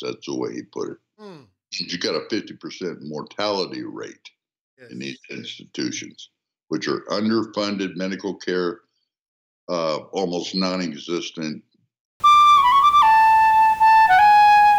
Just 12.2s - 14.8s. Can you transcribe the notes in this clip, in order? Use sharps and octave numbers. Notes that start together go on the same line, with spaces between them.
D6
C#6
B5
C#6
D6
D6
A5
A5
F#5
G#5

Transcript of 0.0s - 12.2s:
That's the way he put it. Mm. You got a 50% mortality rate yes. in these institutions, which are underfunded medical care, uh, almost non existent.